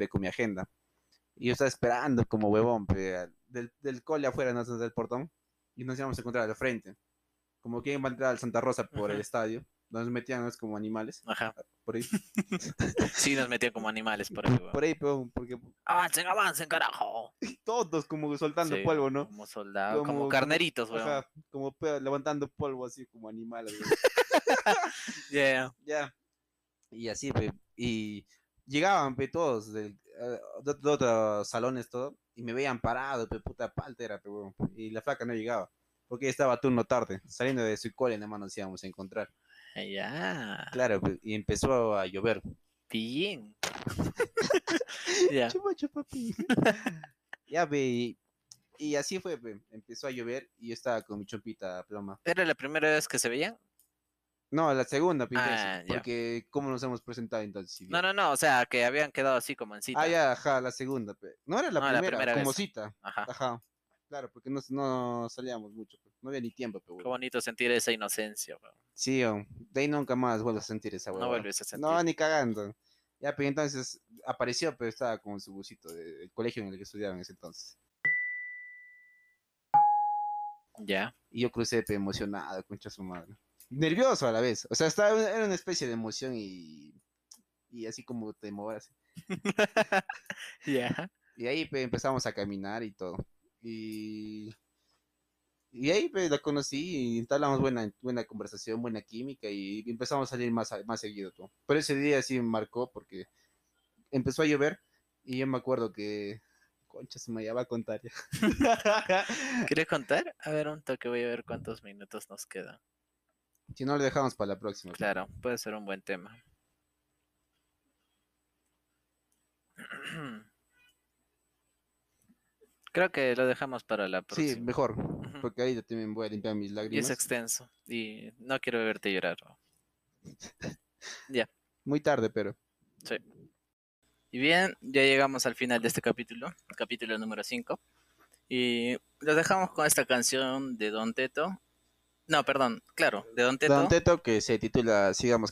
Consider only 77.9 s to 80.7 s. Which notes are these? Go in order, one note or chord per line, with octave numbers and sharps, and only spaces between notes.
B6
G#5